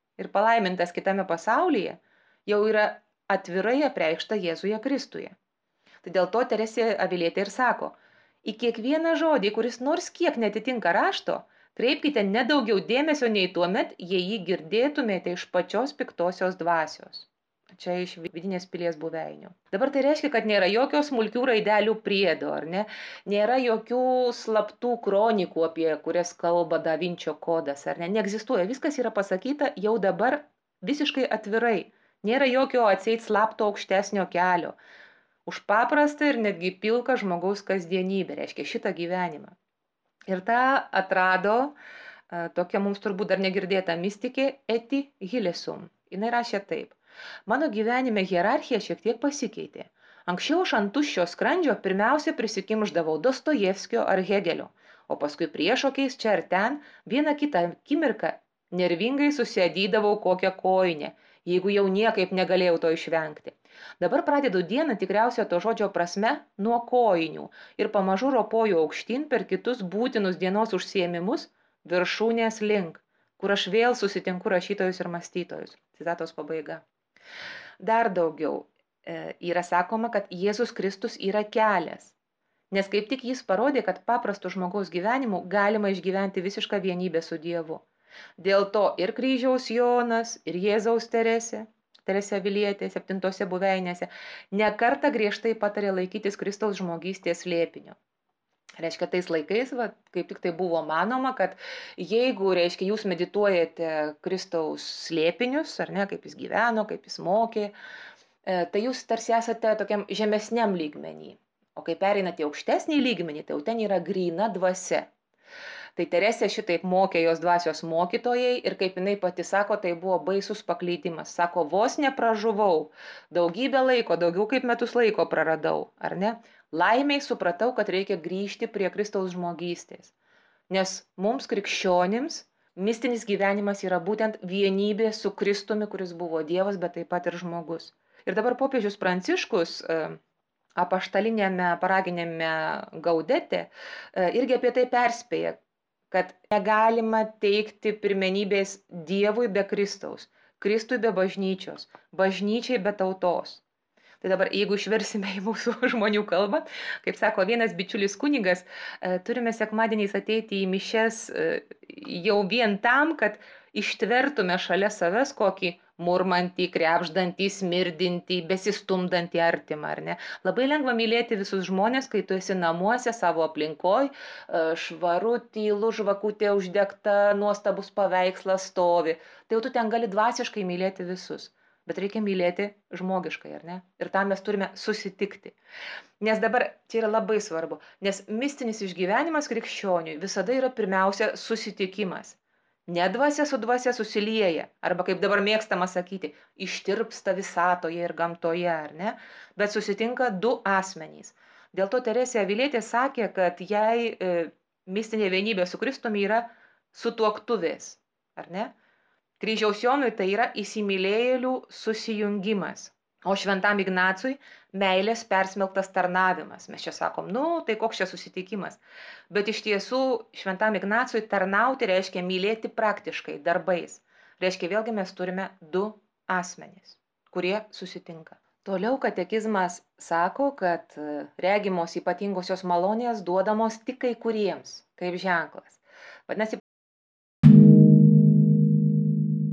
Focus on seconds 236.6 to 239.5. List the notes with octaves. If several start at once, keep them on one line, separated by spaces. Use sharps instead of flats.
D3 D#3 G#3 A#3